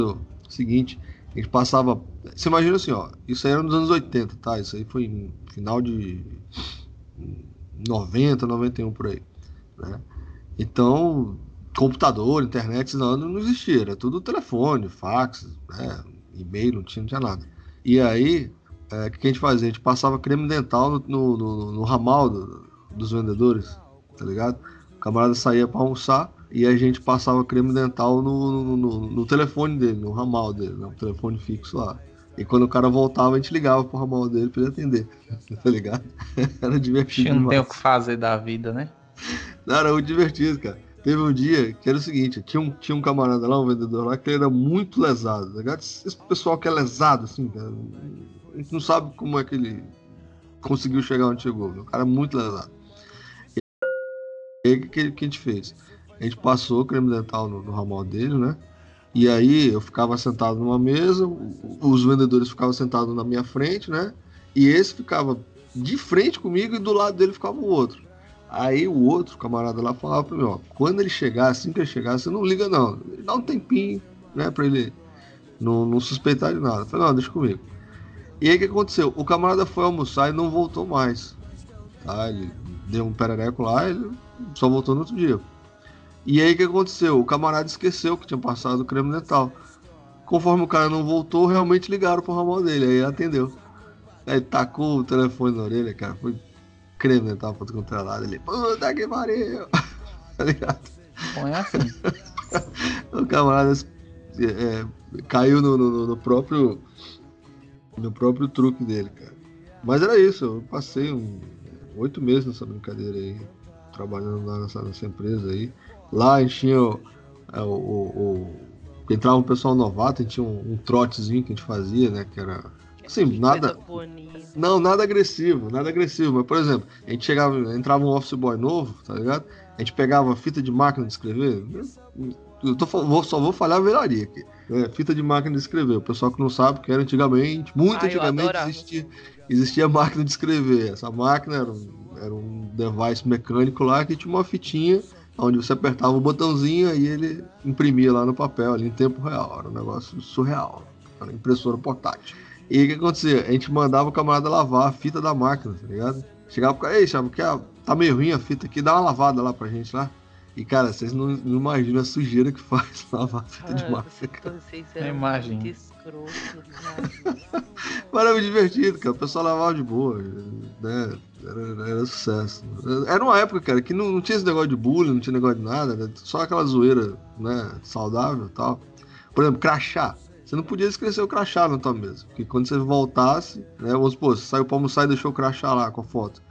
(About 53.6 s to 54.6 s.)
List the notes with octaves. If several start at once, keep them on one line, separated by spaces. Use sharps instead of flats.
C5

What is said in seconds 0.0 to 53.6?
o seguinte, a gente passava. Você imagina assim, ó, isso aí era nos anos 80, tá? Isso aí foi em final de 90, 91 por aí. Né? Então, computador, internet, não, não existia, era tudo telefone, fax, né? e-mail, não tinha, não tinha nada. E aí, é, o que a gente fazia? A gente passava creme dental no, no, no- no ramal do- dos vendedores, tá ligado? O camarada saía para almoçar e a gente passava creme dental no, no, telefone dele, no ramal dele, no telefone fixo lá. E quando o cara voltava, a gente ligava pro ramal dele pra ele atender, tá ligado? Era divertido Não tem o que fazer da vida, né? Não, era muito divertido, cara. Teve um dia que era o seguinte, tinha um, tinha um camarada lá, um vendedor lá, que ele era muito lesado, tá ligado? Esse pessoal que é lesado, assim, cara, a gente não sabe como é que ele conseguiu chegar onde chegou, o cara é muito lesado. E